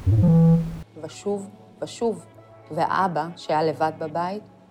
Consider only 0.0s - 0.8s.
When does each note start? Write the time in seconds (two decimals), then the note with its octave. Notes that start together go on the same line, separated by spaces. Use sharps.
0.06 F#2
0.12 A2
0.17 G#2
0.22 F3
0.28 E3